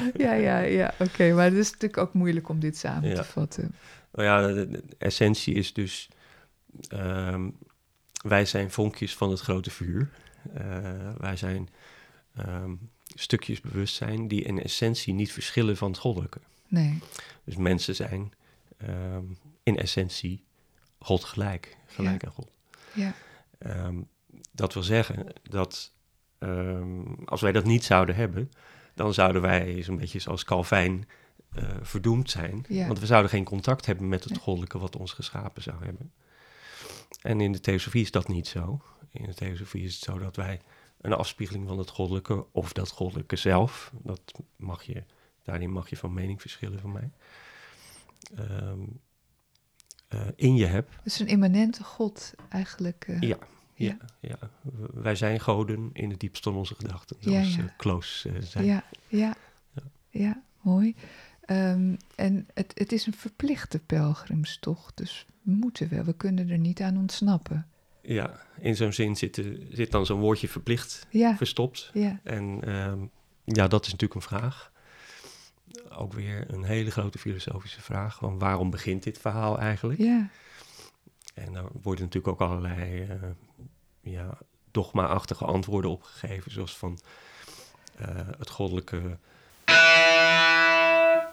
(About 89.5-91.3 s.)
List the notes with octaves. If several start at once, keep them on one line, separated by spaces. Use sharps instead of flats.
E4 B4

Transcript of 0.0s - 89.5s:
ja, ja, ja, oké. Okay, maar het is natuurlijk ook moeilijk om dit samen ja. te vatten. Nou ja, de, de essentie is dus... Um, wij zijn vonkjes van het grote vuur. Uh, wij zijn um, stukjes bewustzijn die in essentie niet verschillen van het goddelijke. Nee. Dus mensen zijn um, in essentie God gelijk, gelijk ja. aan God. Ja. Um, dat wil zeggen dat um, als wij dat niet zouden hebben, dan zouden wij zo'n beetje zoals Calvijn uh, verdoemd zijn. Ja. Want we zouden geen contact hebben met het goddelijke wat ons geschapen zou hebben. En in de theosofie is dat niet zo. In de theosofie is het zo dat wij een afspiegeling van het goddelijke, of dat goddelijke zelf, dat mag je, daarin mag je van mening verschillen van mij, um, in je hebt. Dus een immanente God eigenlijk. Uh, ja, ja, ja. Wij zijn goden in het diepste van onze gedachten, zoals ja, ja. Uh, Kloos zei. Ja, ja, ja. ja mooi. Um, en het, het is een verplichte pelgrimstocht, dus we moeten wel, we kunnen er niet aan ontsnappen. Ja, in zo'n zin zit, zit dan zo'n woordje verplicht verstopt. ja, En ehm, ja, dat is natuurlijk een vraag. Ook weer een hele grote filosofische vraag. Van waarom begint dit verhaal eigenlijk? ja, En daar worden natuurlijk ook allerlei eh, ja, dogma-achtige antwoorden op gegeven. Zoals van eh, het goddelijke